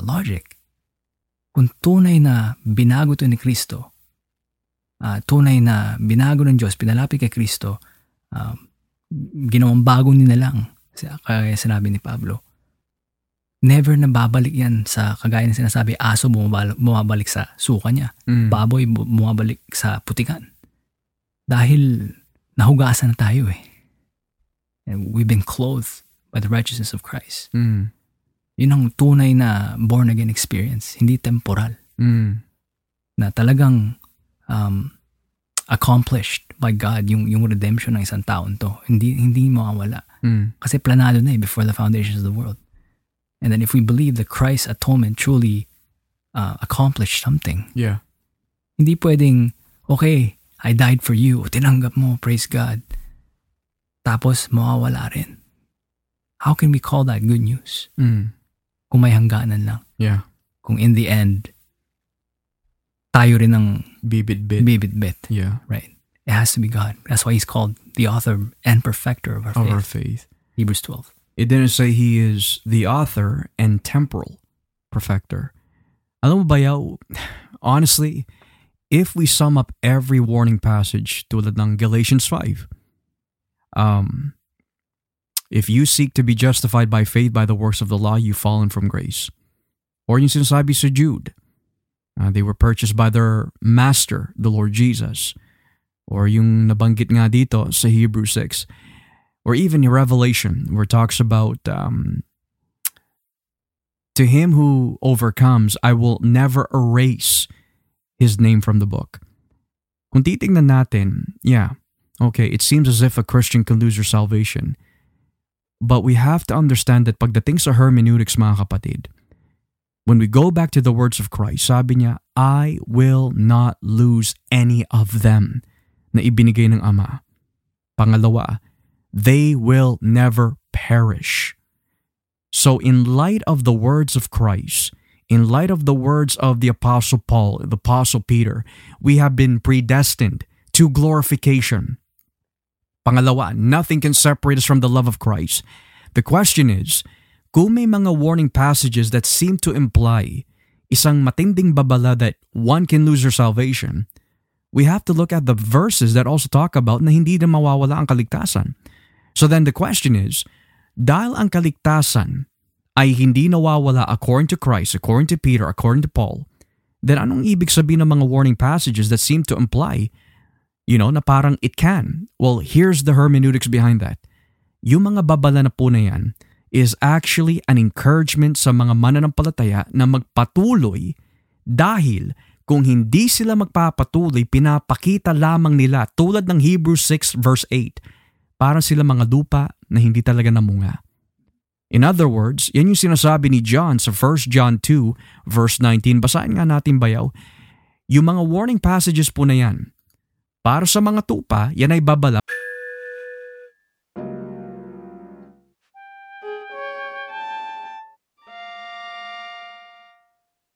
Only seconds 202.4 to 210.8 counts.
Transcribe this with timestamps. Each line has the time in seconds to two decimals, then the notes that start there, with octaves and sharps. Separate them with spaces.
202.49 B4 G#6 A6
204.16 C#2 F#3 G3 A#3 D#5
205.95 G5
206.43 G#4
206.73 C#5
207.31 A5
208.43 F5 A#5 D6